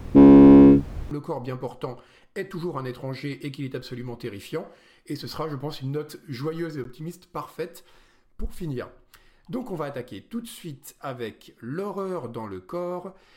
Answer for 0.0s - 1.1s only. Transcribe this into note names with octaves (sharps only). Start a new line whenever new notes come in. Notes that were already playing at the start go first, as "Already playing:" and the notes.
C#2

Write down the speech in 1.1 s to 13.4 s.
le corps bien portant, est toujours un étranger et qu'il est absolument terrifiant. Et ce sera, je pense, une note joyeuse et optimiste parfaite pour finir. Donc on va attaquer tout de suite avec l'horreur dans le corps